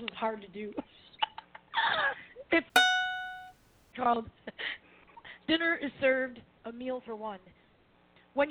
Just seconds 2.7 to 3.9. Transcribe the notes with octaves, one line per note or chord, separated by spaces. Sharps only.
F#5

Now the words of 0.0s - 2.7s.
was hard to do. it's